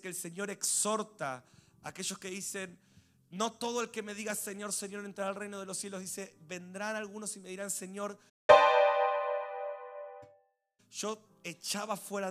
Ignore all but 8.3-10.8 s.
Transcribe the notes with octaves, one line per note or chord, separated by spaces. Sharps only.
B4 D5 D#5 G5 A5 C6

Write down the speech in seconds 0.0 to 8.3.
que el Señor exhorta a aquellos que dicen, no todo el que me diga Señor, Señor entrará al reino de los cielos. Dice, vendrán algunos y me dirán, Señor,